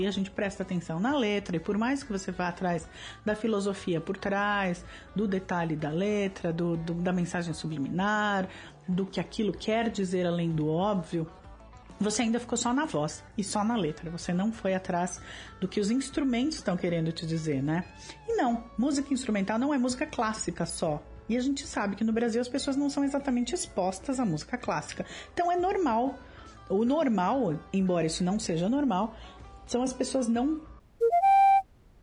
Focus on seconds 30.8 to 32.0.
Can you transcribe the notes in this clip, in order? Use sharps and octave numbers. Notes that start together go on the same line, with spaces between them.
A#4
F5
G5